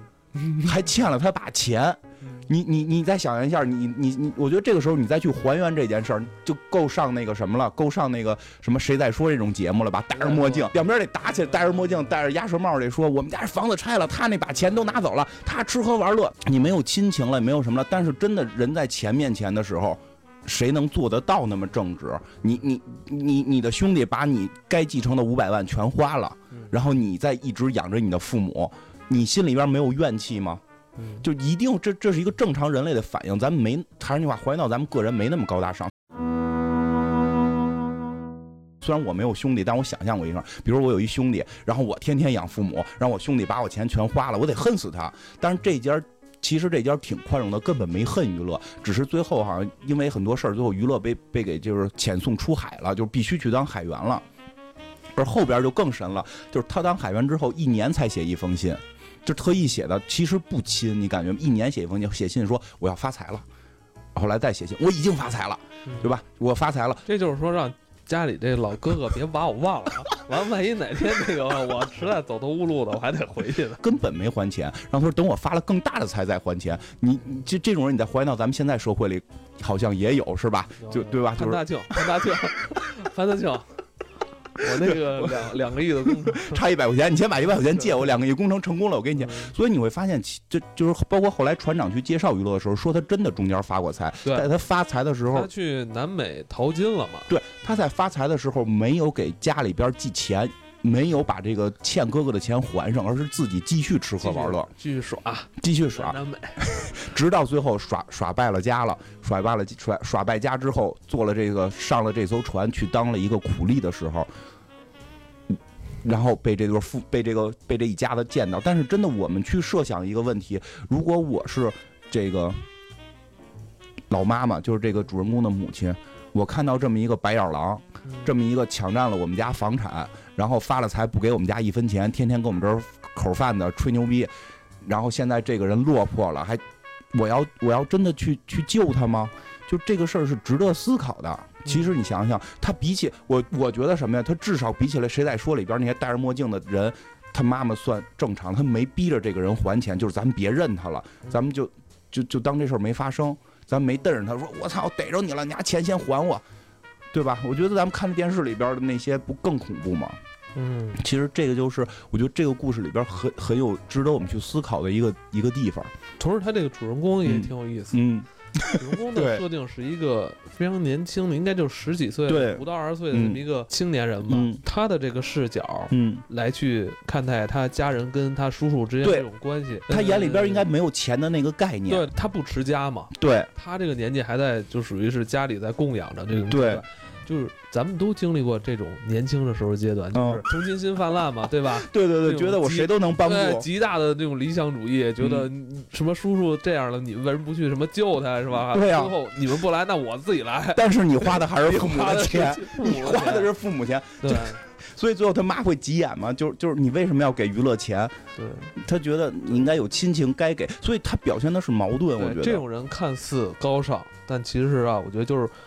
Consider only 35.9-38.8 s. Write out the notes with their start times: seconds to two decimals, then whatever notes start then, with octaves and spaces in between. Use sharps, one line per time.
36.14 E2 B3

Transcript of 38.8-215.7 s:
虽然我没有兄弟，但我想象过一下，比如我有一兄弟，然后我天天养父母，让我兄弟把我钱全花了，我得恨死他。但是这家其实这家挺宽容的，根本没恨娱乐，只是最后好像因为很多事儿，最后娱乐被被给就是遣送出海了，就必须去当海员了。而后边就更神了，就是他当海员之后一年才写一封信，就特意写的，其实不亲，你感觉一年写一封信，写信说我要发财了，后来再写信，我已经发财了，对吧？我发财了，这就是说让家里这老哥哥别把我忘了啊， 完万一哪天那个 我实在走投无路了，我还得回去呢。根本没还钱。然后他说等我发了更大的财再还钱。你你这这种人，你再还原到咱们现在社会里，好像也有是吧？就对吧？就是潘大庆，潘大庆，潘大庆，我那个两两个亿的工程， 差一百块钱，你先把一百块钱借我，两个亿工程成功了，我给你钱。所以你会发现，其这就是包括后来船长去介绍娱乐的时候，说他真的中间发过财，对在他发财的时候他，去南美淘金了嘛？对，他在发财的时候没有给家里边寄钱，没有把这个欠哥哥的钱还上，而是自己继续吃喝玩乐，继续耍，继续耍，直到最后耍耍败了家了，耍败了耍耍败家之后，做了这个上了这艘船去当了一个苦力的时候。嗯然后被这对父被这个被这一家子见到，但是真的，我们去设想一个问题：如果我是这个老妈妈，就是这个主人公的母亲，我看到这么一个白眼狼，这么一个抢占了我们家房产，然后发了财不给我们家一分钱，天天跟我们这儿口饭的吹牛逼，然后现在这个人落魄了，还我要我要真的去去救他吗？就这个事儿是值得思考的。其实你想想，他比起我，我觉得什么呀？他至少比起来，谁在说里边那些戴着墨镜的人，他妈妈算正常，他没逼着这个人还钱，就是咱们别认他了，咱们就就就当这事儿没发生，咱没瞪着他说我操逮着你了，你拿钱先还我，对吧？我觉得咱们看电视里边的那些不更恐怖吗？嗯，其实这个就是我觉得这个故事里边很很有值得我们去思考的一个一个地方。同时他这个主人公也嗯挺有意思，嗯主人公的 设定是一个非常年轻的，应该就十几岁，对不到二十岁的这么一个青年人吧。嗯他的这个视角嗯，来去看待他家人跟他叔叔之间对这种关系，他眼里边应该呃没有钱的那个概念。对他不持家嘛，对他这个年纪还在就属于是家里在供养着这种阶对段。就是咱们都经历过这种年轻的时候阶段，就是嗯同情心泛滥嘛， 对吧？对对对，觉得我谁都能帮对，助。极大的这种理想主义，觉得什么叔叔这样了，你们为什么不去什么救他，是吧？对啊最后你们不来，那我自己来。但是你花的还是父母的钱， 你花的是父母钱，对所以最后他妈会急眼嘛？就是就是你为什么要给娱乐钱？对他觉得你应该有亲情该给，所以他表现的是矛盾。我觉，得这种人看似高尚，但其实啊，我觉得就是